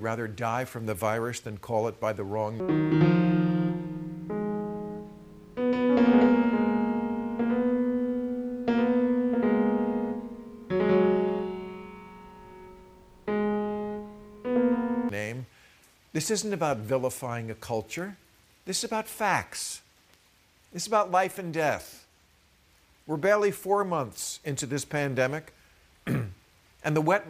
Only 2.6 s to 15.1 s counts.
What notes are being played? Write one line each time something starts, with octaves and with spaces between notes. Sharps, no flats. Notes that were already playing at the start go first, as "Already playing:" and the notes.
Already playing: F#3
D#3
D#3
F3
G#3
B3
B3
C#4
A#3
B3
G#3
A#3
G#3
A#3
B3
A#3
B3
A#3
G#3
F#3
G#3
F#3
G#3
B3
A#3
B3